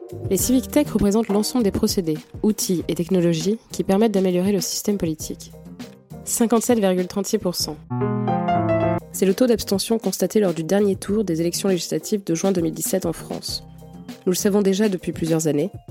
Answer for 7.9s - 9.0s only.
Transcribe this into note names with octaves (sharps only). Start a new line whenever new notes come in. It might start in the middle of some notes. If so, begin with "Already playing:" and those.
Already playing: B2
G#3
F3 G5
F5
A2
E5
F3 E5